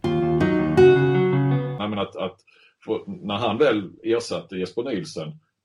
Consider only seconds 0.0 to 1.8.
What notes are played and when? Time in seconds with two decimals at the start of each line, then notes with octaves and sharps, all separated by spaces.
0.04 D#2 F4
0.22 D#2
0.40 F#3 D#4
0.59 D#2
0.77 C#3 F#4
0.96 C#3
1.15 F#3
1.33 C#3
1.51 B3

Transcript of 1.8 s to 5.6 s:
Nej, men att, att för, när han väl ersatte Jesper Nilsson